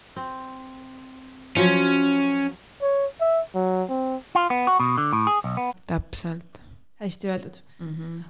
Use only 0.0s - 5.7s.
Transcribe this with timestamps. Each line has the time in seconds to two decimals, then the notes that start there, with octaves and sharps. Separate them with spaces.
0.16 C4
1.57 F3 F#3 C#4
2.82 C#5
3.21 E5
3.55 F#3
3.89 C4
4.35 F4
4.50 B3
4.67 F#4
4.80 B2
4.98 D3
5.13 A2
5.27 G#4
5.44 B1
5.57 B3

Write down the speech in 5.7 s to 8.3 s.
täpselt hästi öeldud mm. -hmm.